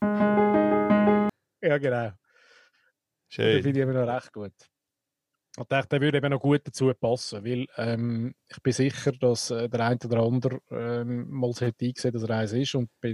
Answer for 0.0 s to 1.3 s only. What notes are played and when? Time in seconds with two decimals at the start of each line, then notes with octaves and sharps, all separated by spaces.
0.02 G#3
0.20 G#3
0.37 G#4
0.54 D#4
0.71 G#4
0.90 G#3
1.07 G#4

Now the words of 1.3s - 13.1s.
Ja, genau. Schön. Das finde ich immer noch recht gut. Ich dachte, der würde eben noch gut dazu passen, weil ähm, ich bin sicher, dass äh, der eine oder andere ähm, mal sollte eingesehen, dass er eins ist und bei